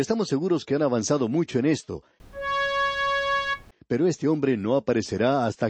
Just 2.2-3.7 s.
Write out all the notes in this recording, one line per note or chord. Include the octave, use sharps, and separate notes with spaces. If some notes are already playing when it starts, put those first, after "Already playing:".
C#5